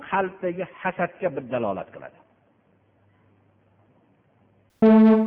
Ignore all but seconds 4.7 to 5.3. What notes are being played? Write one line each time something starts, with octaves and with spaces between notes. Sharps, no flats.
A3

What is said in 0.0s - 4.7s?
qalbdagi hasadga bir dalolat qiladi.